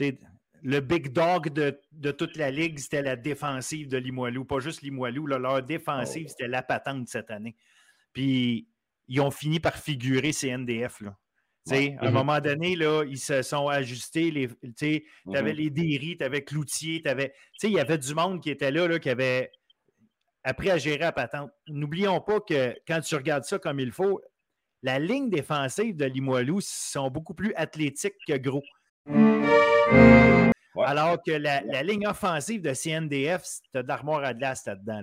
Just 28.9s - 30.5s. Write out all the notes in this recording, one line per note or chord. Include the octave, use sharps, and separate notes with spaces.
D3 A3
A#4 D5
D#2 C3 F3 A#3 G#4 C5